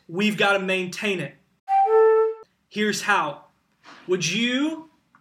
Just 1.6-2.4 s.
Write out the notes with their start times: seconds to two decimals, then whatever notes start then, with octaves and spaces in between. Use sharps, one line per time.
1.68 G5
1.86 A4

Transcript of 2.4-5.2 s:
Here's how. Would you